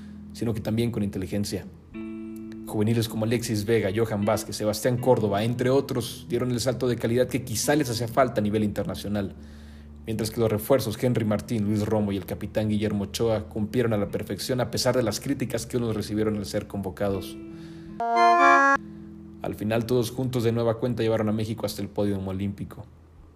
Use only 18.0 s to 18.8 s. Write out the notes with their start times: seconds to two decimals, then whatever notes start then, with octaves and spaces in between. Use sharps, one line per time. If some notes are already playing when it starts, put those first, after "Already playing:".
Already playing: A#3
18.16 F4 C6
18.39 C#4 D6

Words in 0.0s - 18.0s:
sino que también con inteligencia. Juveniles como Alexis Vega, Johan Vázquez, Sebastián Córdoba, entre otros, dieron el salto de calidad que quizá les hacía falta a nivel internacional, mientras que los refuerzos Henry Martín, Luis Romo y el capitán Guillermo Ochoa cumplieron a la perfección a pesar de las críticas que unos recibieron al ser convocados.